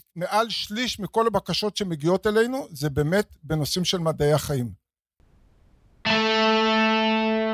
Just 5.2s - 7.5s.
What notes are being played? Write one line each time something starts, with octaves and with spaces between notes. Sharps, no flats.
A3 A4